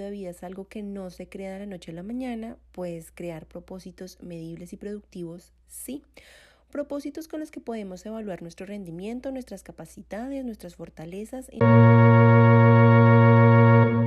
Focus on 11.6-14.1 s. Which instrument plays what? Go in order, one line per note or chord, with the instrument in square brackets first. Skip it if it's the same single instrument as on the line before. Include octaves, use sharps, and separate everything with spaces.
[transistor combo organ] A#2 A#4 C#5